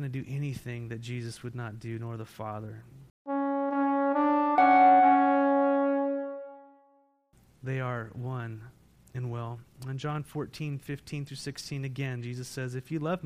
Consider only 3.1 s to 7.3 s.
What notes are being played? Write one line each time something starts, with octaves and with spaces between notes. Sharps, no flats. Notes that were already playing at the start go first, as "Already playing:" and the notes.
C#4
C#4
D4
C#4 F#5
C#4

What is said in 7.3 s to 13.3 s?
They are one and will. In John 14, 15 through 16, again, Jesus says, If you love